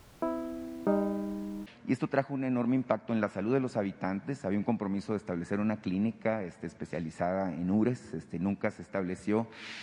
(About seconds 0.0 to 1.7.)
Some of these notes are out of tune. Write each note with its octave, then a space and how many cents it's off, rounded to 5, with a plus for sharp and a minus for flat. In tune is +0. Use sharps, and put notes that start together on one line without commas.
C4 -45 E4 +0
G3 +30 D#4 +0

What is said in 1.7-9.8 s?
y esto trajo un enorme impacto en la salud de los habitantes, había un compromiso de establecer una clínica este, especializada en URES, este, nunca se estableció,